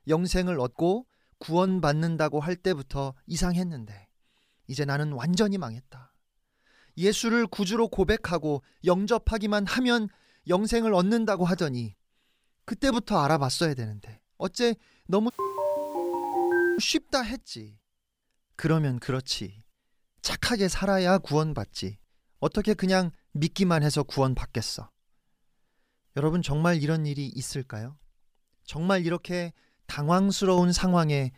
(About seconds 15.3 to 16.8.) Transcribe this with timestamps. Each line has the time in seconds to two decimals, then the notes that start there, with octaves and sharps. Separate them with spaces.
15.39 G4 C6
15.58 D5 A#5
15.76 D4
15.95 F4 C5 G#5
16.13 D4 A#5
16.23 G#5
16.33 F4 C5 G5
16.51 F4 G6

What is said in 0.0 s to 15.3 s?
영생을 얻고 구원받는다고 할 때부터 이상했는데, 이제 나는 완전히 망했다. 예수를 구주로 고백하고 영접하기만 하면 영생을 얻는다고 하더니, 그때부터 알아봤어야 되는데, 어째 너무